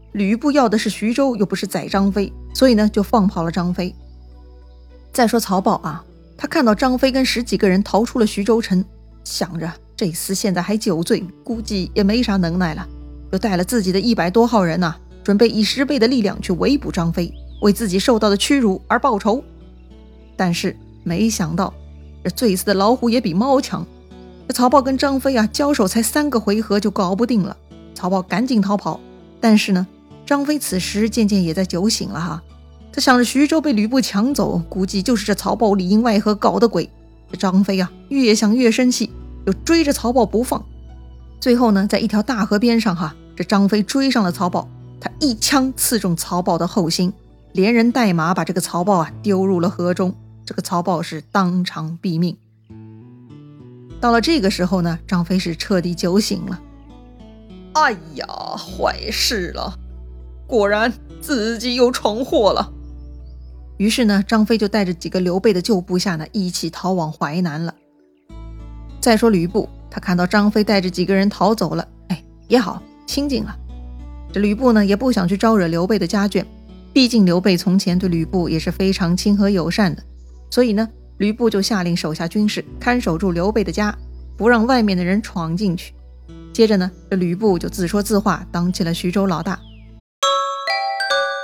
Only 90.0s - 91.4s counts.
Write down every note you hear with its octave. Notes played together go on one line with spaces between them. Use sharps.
C#5 C#6 E6
E5 G5
G6
C#5 D6 F#6